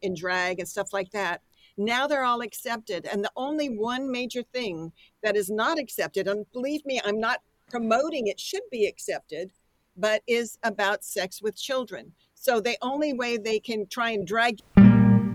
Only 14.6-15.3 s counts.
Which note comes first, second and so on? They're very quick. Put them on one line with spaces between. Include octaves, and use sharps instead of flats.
G3 A#2 A#3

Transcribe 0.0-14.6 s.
in drag and stuff like that, now they're all accepted. And the only one major thing that is not accepted, and believe me, I'm not promoting it should be accepted, but is about sex with children. So the only way they can try and drag